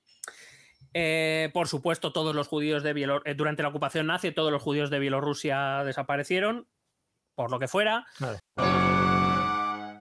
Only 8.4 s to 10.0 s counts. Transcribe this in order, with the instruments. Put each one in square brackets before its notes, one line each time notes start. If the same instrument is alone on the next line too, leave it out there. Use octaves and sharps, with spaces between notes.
[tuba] F#1 [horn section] G#2 F#5 [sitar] B2 C#5 [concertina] D6